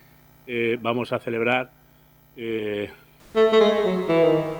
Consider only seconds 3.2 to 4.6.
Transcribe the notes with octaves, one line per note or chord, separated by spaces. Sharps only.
A3
A3
G#3
F#3
E3
D#3